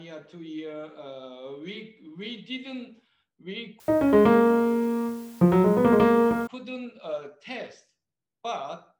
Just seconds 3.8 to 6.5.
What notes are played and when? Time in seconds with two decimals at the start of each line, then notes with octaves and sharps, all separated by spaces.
3.88 D#4
4.01 C#4
4.13 G#3
4.25 A#3
5.41 F3
5.52 F#3
5.64 G#3
5.77 B3
5.85 A#3
5.92 G#3
6.00 A#3
6.31 A#3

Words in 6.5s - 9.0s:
couldn't uh, test, but